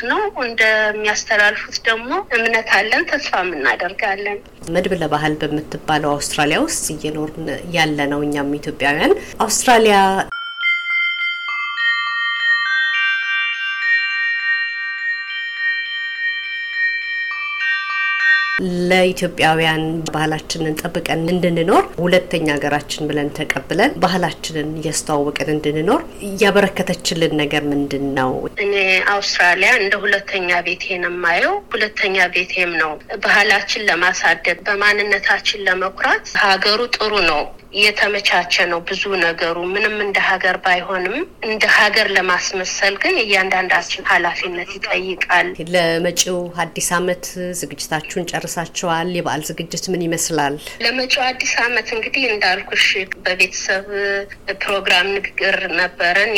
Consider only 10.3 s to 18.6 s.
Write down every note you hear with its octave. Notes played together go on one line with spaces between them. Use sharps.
F6
C7 G7
F6
C7 G7
D6
A#6 G7
D6
A#6 G7
G6
D7 F7
G6
D7 F7
A#6
F7
A#6
F7
A#6
D7 G7
A#6
D7 G7
A#6
D7 G7
A#6
D7 G7
D6
G6 A#6 D7 F7
D6
G6 A#6 D7 F7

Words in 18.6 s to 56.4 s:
ለኢትዮጵያውያን ባህላችንን ጠብቀን እንድንኖር ሁለተኛ ሀገራችን ብለን ተቀብለን ባህላችንን እያስተዋወቅን እንድንኖር እያበረከተችልን ነገር ምንድን ነው? እኔ አውስትራሊያ እንደ ሁለተኛ ቤቴ ነው የማየው። ሁለተኛ ቤቴም ነው። ባህላችን ለማሳደግ በማንነታችን ለመኩራት ሀገሩ ጥሩ ነው የተመቻቸ ነው። ብዙ ነገሩ ምንም እንደ ሀገር ባይሆንም እንደ ሀገር ለማስመሰል ግን እያንዳንዳችን ኃላፊነት ይጠይቃል። ለመጪው አዲስ ዓመት ዝግጅታችሁን ጨርሳችኋል? የበዓል ዝግጅት ምን ይመስላል? ለመጪው አዲስ ዓመት እንግዲህ እንዳልኩሽ በቤተሰብ ፕሮግራም ንግግር ነበረን